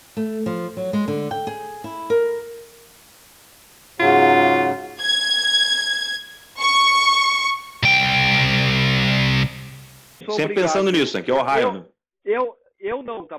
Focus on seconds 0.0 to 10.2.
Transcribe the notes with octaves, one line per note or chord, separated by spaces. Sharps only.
A3
F3
F#3
G#3
D3
G5
G#4
E4
A#4
G#2 C#3 F#3 F4
G#6
C#6
C2 G5